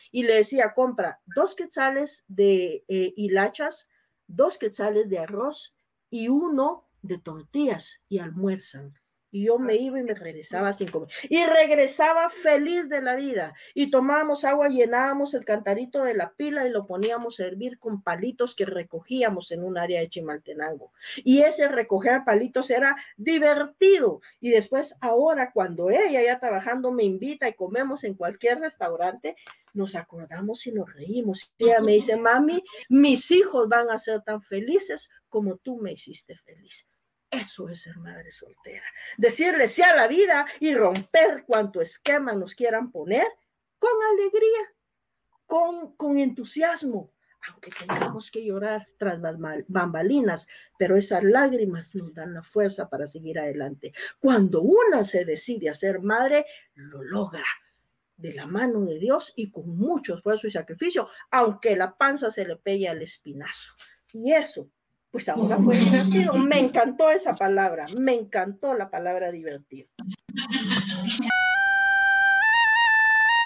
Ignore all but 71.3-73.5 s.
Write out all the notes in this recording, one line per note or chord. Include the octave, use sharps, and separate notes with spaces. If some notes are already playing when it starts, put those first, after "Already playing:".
Already playing: F#5
G5
A5
A#5
A5
A#5
A5
A#5